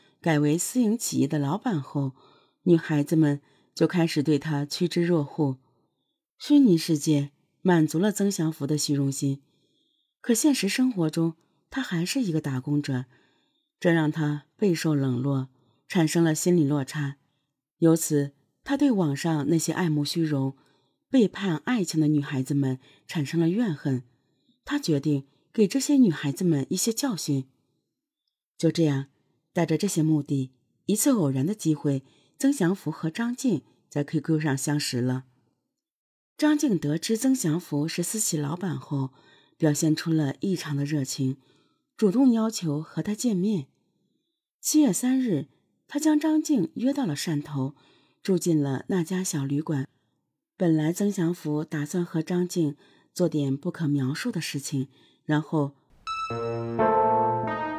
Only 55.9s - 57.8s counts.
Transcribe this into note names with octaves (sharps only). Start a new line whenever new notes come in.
E6
A#2
A3 A4 C5
D#4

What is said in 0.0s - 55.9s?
改为私营企业的老板后，女孩子们就开始对他趋之若鹜。虚拟世界满足了曾祥福的虚荣心，可现实生活中他还是一个打工者，这让他备受冷落，产生了心理落差。由此，他对网上那些爱慕虚荣、背叛爱情的女孩子们产生了怨恨。他决定给这些女孩子们一些教训。就这样，带着这些目的，一次偶然的机会，曾祥福和张静在 QQ 上相识了。张静得知曾祥福是私企老板后，表现出了异常的热情，主动要求和他见面。七月三日，他将张静约到了汕头，住进了那家小旅馆。本来曾祥福打算和张静做点不可描述的事情，然后